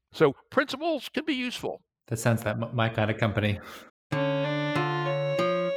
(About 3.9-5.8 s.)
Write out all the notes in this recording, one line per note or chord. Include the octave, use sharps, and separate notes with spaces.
D3 C#4
D4
D3 F4
C#5
F3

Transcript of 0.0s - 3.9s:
So principles can be useful. That sounds like my kind of company.